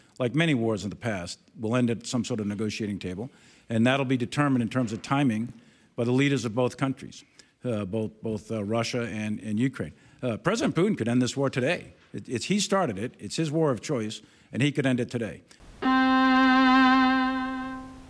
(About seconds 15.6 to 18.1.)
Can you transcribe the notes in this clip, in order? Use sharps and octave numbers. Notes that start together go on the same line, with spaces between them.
C4 C5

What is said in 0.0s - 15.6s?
like many wars in the past, will end at some sort of negotiating table and that'll be determined in terms of timing by the leaders of both countries, uh, both both uh, Russia and, and Ukraine. Uh, President Putin could end this war today. It, it's he started it. It's his war of choice, and he could end it today